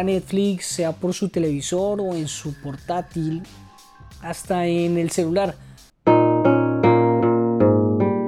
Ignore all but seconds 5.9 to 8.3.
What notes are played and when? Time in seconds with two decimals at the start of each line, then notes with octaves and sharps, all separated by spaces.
6.07 A#2 D#4
6.44 A#2 C#4
6.83 A#2 A#3
7.22 A#2
7.60 G#2
8.00 G3